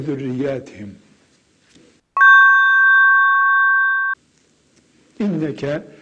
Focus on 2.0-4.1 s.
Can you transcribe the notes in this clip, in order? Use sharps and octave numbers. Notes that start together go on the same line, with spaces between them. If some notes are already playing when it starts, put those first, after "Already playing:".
C#6 G6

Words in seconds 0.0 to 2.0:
zürriyatihim.